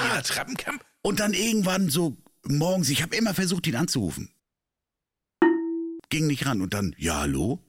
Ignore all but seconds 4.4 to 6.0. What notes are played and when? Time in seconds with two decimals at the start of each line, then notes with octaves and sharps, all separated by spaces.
5.42 E4